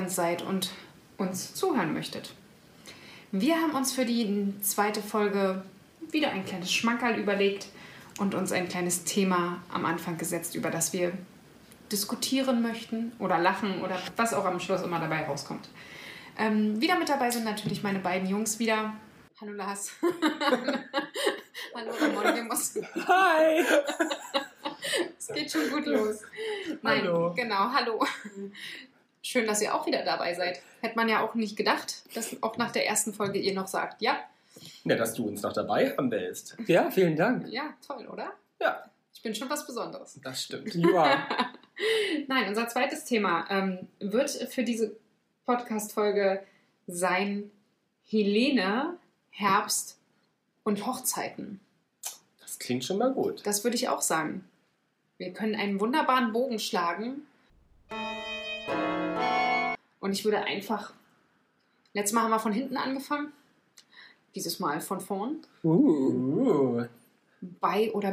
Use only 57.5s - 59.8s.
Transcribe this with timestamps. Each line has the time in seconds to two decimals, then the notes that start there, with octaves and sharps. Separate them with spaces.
57.91 A3 D#5
58.68 F3 D#4 E4 G#4 B4 C#5 E5
59.16 B3 F4 A4 C#6